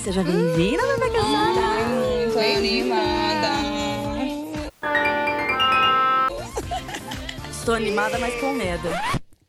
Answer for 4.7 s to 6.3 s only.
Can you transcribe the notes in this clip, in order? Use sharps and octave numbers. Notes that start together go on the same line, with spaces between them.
D4 G#6
A#6
D7
D7
C7
C4 D7
F7
D#7
F7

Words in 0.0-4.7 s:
Seja bem-vinda, bebê casada! Tô animada!